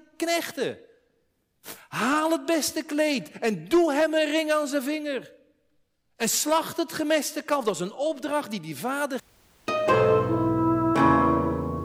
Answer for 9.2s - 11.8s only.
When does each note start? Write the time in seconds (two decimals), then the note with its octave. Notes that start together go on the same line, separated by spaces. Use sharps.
9.68 D#5
9.88 B1 G#2 A4 C5
10.28 E4
10.96 E2 A#2 C#3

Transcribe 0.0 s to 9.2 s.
knechten. Haal het beste kleed en doe hem een ring aan zijn vinger. En slacht het gemeste kalf. Dat is een opdracht die die vader